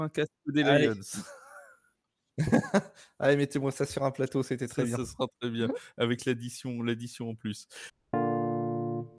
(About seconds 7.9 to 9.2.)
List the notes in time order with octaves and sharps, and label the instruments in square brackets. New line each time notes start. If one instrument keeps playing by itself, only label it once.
[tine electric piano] A#2 D3 F4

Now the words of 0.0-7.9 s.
un casque des Lions? Allez, mettez-moi ça sur un plateau, c'était très bien. Ça sera très bien, avec l'addition, l'addition en plus.